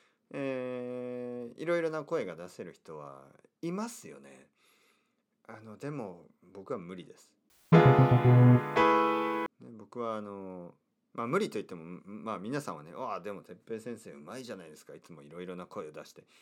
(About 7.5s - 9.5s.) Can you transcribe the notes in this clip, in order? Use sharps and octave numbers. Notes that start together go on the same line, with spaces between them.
D3 E3 G#3 B3 F4 G#4
C3
C3
B2
B2
A3 E4 G#4 B4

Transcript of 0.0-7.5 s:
えー、いろいろな声が出せる人はいますよね。あのでも僕は無理です。